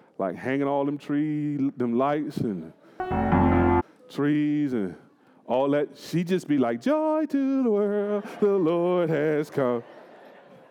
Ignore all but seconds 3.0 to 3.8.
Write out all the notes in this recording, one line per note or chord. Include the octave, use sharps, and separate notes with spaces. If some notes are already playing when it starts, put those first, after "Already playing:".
Already playing: F#4
F1
F2
F3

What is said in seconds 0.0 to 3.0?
like hanging all them tree, them lights and